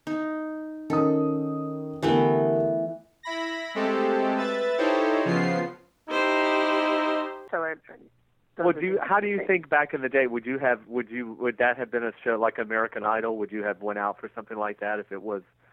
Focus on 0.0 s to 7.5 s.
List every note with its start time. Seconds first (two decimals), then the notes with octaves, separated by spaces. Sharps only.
0.07 D#4
0.90 D#3 C#4 A4 D#6
2.03 D3 E3 A3 B3 G4 A#4
3.23 E4 B5 A#6
3.75 G#3 A3 C4 G4 A4
4.36 B4 E5 A6
4.78 D#4 E4 G4 A4 C5 C#5
5.25 C#3 F3 B3 F4 C7
6.09 D#4 E4 G4 C5